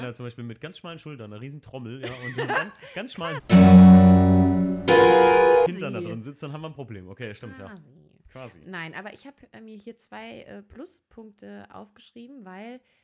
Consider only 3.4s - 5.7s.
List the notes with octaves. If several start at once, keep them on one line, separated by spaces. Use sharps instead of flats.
F#2 C3 F#3 G3 E5
F4 F#4 G#4 A#4 B4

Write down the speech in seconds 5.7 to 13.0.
Hintern da drin sitzt, dann haben wir ein Problem. Okay, stimmt, ja. Quasi. Quasi. Nein, aber ich habe äh, mir hier zwei äh, Pluspunkte aufgeschrieben, weil